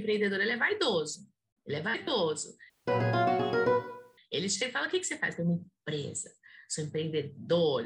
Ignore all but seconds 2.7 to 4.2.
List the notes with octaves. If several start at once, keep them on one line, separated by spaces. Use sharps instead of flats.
A#2 F#3 B4
G#4
F4
F#4
G#4
A#4
B4